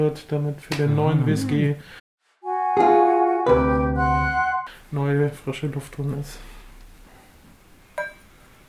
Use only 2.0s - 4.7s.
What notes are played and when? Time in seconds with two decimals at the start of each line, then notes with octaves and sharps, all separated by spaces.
2.44 F#4 G#5
2.77 F4 G#4
3.46 D2 C3 G4 B4
3.96 F#5 C6 F#6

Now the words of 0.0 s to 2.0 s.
wird, damit für den neuen Mhm. Whisky